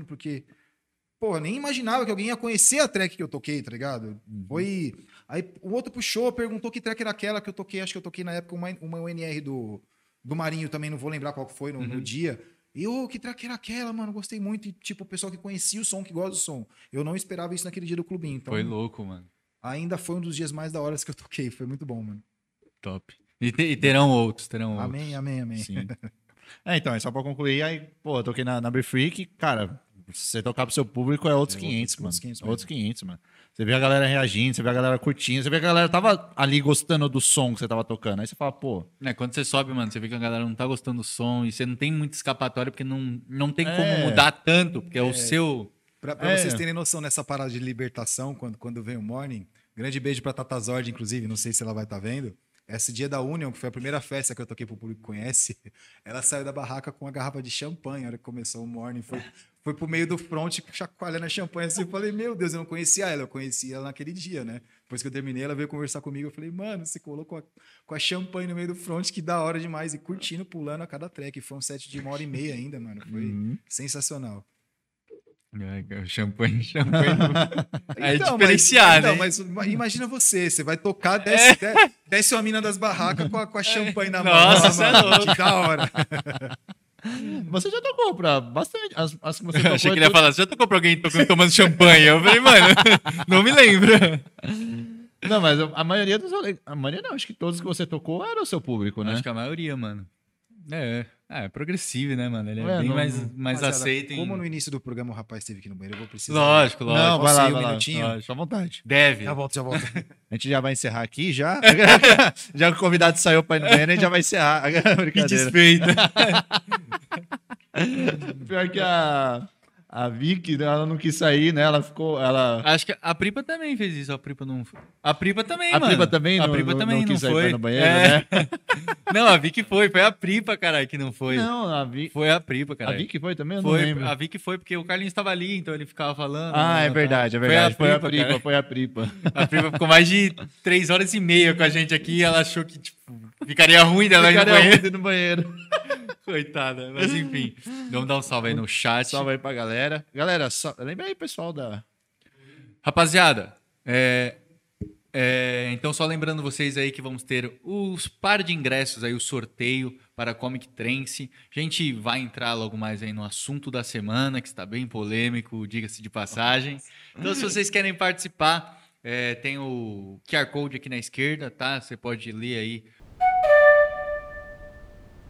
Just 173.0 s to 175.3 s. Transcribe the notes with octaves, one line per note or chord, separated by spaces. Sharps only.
F#5
D#5
D5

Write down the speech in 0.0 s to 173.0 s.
Porque, pô, nem imaginava que alguém ia conhecer a track que eu toquei, tá ligado? Foi. Aí o outro puxou, perguntou que track era aquela que eu toquei. Acho que eu toquei na época uma, uma UNR do, do Marinho também, não vou lembrar qual que foi no, no dia. E, ô, que track era aquela, mano? Gostei muito. E, tipo, o pessoal que conhecia o som, que gosta do som. Eu não esperava isso naquele dia do clubinho. Então, Foi louco, mano. ainda foi um dos dias mais da hora que eu toquei. Foi muito bom, mano. Top. E, te- e terão outros, terão outros. Amém, amém, amém. Sim. É, então, é só pra concluir. Aí, pô, eu toquei na, na B-Freak, cara, você tocar pro seu público é outros É 500, outros- mano. outros 500 outros 500, mano. Você vê a galera reagindo, você vê a galera curtindo, você vê que a galera tava ali gostando do som que você tava tocando. Aí você fala, pô, É, quando você sobe, mano, você vê que a galera não tá gostando do som e você não tem muita escapatória porque não, não tem É. como mudar tanto, porque é, o seu. Pra, pra É. vocês terem noção nessa parada de libertação, quando, quando vem o Morning, grande beijo pra Tata Zord, inclusive, não sei se ela vai estar vendo. Esse dia da Union, que foi a primeira festa que eu toquei pro público que conhece, ela saiu da barraca com uma garrafa de champanhe na hora que começou o Morning. Foi, foi pro meio do front, chacoalhando a champanhe assim. Eu falei, meu Deus, eu não conhecia ela, eu conhecia ela naquele dia, né? Depois que eu terminei, ela veio conversar comigo. Eu falei, mano, você colocou a, com a champanhe no meio do front, que da hora demais. E curtindo, pulando a cada track. Foi um set de uma hora e meia ainda, mano. Foi sensacional. É, champanhe, champanhe. é Então, diferenciar, né? mas, então, mas imagina você, você vai tocar, desce, de- desce uma mina das barracas com a, com a champanhe na mão. Nossa, Ah, cê é louco. Que da hora. você já tocou pra bastante. As, as que você Eu tocou. achei que é ele ia falar, você já tocou pra alguém tocando, tomando champanhe? Eu falei, mano, não me lembro. Não, mas a maioria dos. A maioria não, acho que todos que você tocou era o seu público, né? Acho que a maioria, mano. É, é, é progressivo, né, mano? Ele é, É, bem não- mais, mais aceito em... Como no início do programa o rapaz esteve aqui no banheiro, eu vou precisar. Lógico, lógico. Não, vai lá, um vai minutinho? Lógico, à vontade. Deve. Já volto, já volto. A gente já vai encerrar aqui, já. já que o convidado saiu pra ir no banheiro, a gente já vai encerrar. Que Brincadeira. despeito. Pior que a, a Vicky, né, ela não quis sair, né? Ela ficou. Ela... Acho que a Pripa também fez isso. A Pripa não. A Pripa também, A mano. Pripa também A não- Pripa não- também não não, quis sair foi. no banheiro, É. né? não, a Vicky foi. Foi a Pripa, caralho, que não foi. Não, a Vicky. Foi a Pripa, A caralho. Vicky foi também? Eu não Foi, lembro. a Vicky foi porque o Carlinhos estava ali, então ele ficava falando. Ah, é tá. verdade, é verdade. Foi a Pripa, cara. foi a Pripa. A Pripa ficou mais de três horas e meia com a gente aqui e ela achou que, tipo, ficaria ruim dela ir no banheiro. ruim no banheiro. Coitada. Mas enfim, vamos dar um salve aí no chat. Salve aí pra galera. Galera, só... lembra aí, pessoal, da. Rapaziada, é, é, então só lembrando vocês aí que vamos ter os par de ingressos aí, o sorteio para a Comic Trance. A gente vai entrar logo mais aí no assunto da semana, que está bem polêmico, diga-se de passagem. Então, se vocês querem participar, é, tem o QR Code aqui na esquerda, tá? Você pode ler aí